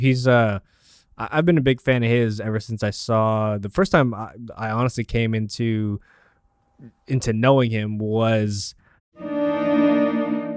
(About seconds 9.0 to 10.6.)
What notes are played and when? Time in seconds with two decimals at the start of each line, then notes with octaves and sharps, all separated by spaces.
9.18 E3 A#3 D4 D#4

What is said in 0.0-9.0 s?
He's uh, I've been a big fan of his ever since I saw the first time I, I honestly came into into knowing him was